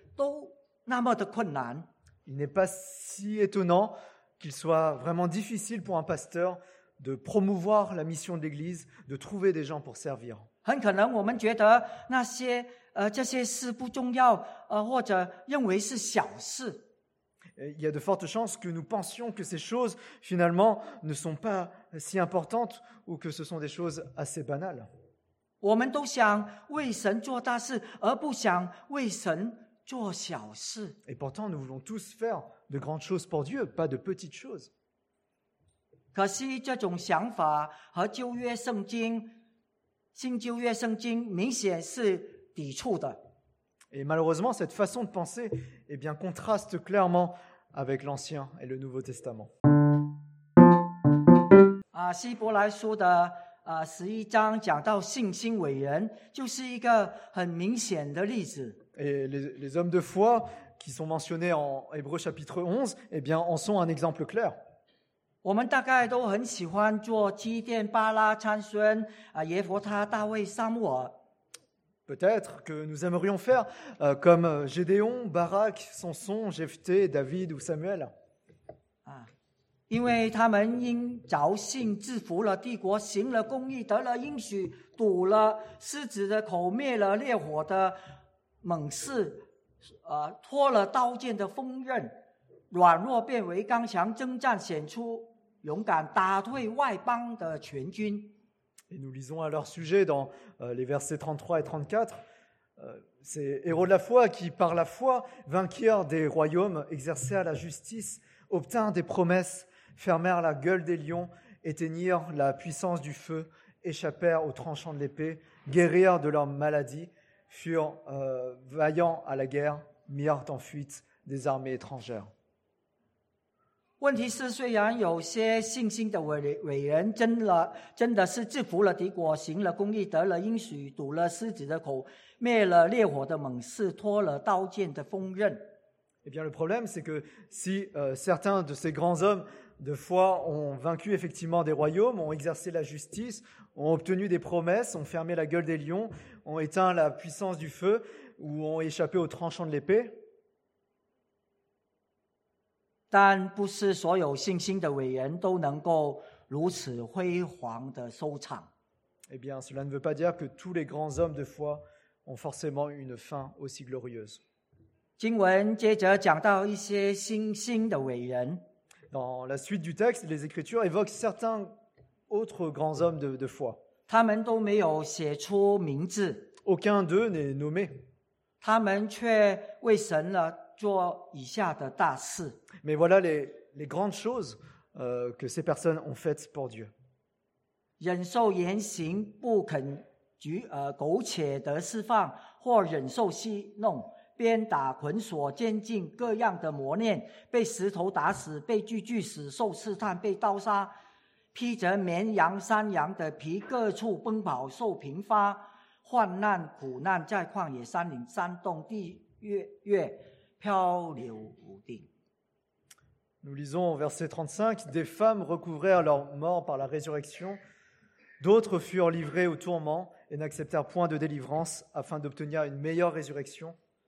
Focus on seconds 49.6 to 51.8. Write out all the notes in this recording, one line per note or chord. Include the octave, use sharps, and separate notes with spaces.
D3
F3
D3
F3
G3